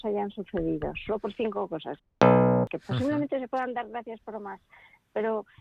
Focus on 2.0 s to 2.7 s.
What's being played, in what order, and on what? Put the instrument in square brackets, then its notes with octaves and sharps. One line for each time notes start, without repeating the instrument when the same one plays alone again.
[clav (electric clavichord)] B1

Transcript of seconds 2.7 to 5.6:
que posiblemente se puedan dar gracias por más, pero